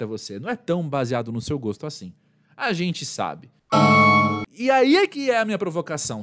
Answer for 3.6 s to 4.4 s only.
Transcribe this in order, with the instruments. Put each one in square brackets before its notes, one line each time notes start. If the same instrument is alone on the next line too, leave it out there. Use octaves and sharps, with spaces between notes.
[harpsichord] G#2 D3 A3 [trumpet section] C#6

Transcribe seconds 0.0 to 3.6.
você. Não é tão baseado no seu gosto assim. A gente sabe.